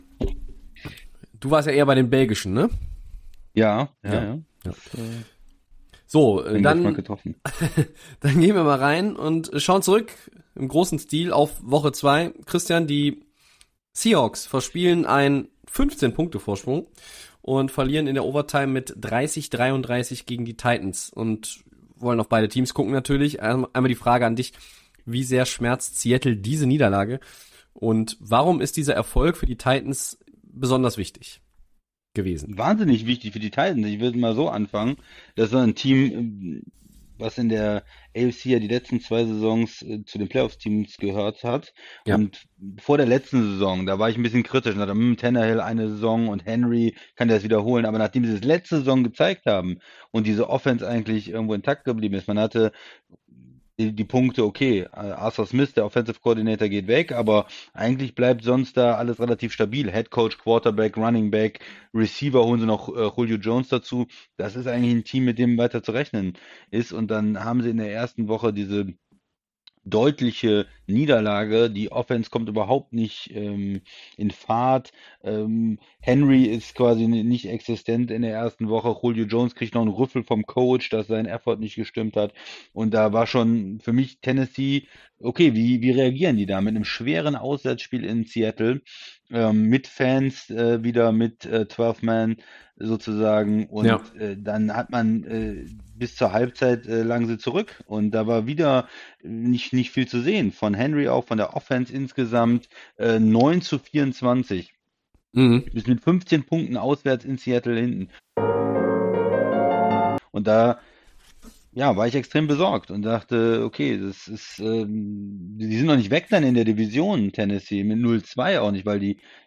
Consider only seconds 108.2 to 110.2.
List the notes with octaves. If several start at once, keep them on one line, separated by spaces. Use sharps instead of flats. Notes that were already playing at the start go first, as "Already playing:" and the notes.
A1 A#4
A2 F#3 A3 C5
A1 A#4 C#5
C5 D#5
A2 F#3 A3 C#5 F5
F5 A5
A1 F5 A5